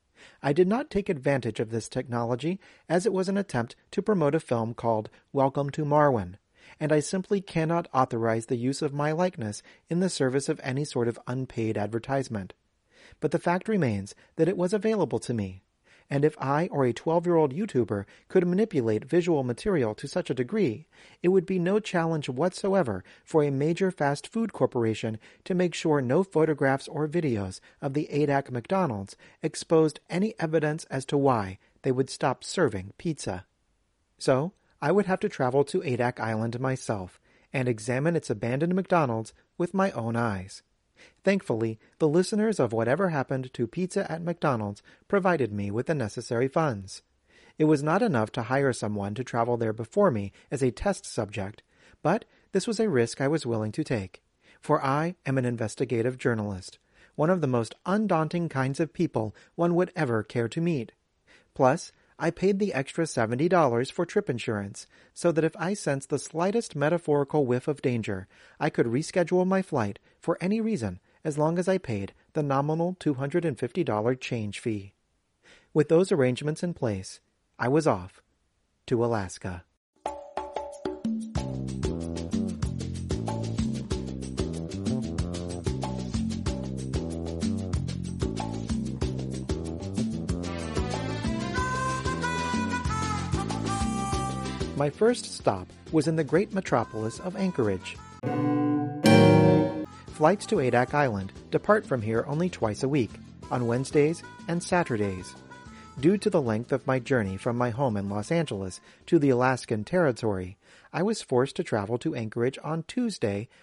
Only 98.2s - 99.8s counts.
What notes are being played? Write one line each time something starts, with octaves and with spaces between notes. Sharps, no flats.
B2 D3
E2 A2 D#3 F#3 A4 G5